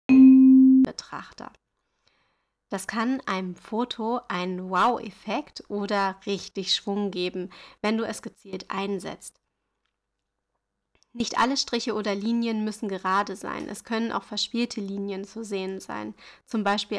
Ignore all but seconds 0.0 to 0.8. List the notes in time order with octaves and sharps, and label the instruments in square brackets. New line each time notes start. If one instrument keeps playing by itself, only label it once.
[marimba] C4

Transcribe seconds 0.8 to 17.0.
Betrachter. Das kann einem Foto einen Wow-Effekt oder richtig Schwung geben, wenn du es gezielt einsetzt. Nicht alle Striche oder Linien müssen gerade sein. Es können auch verspielte Linien zu sehen sein, zum Beispiel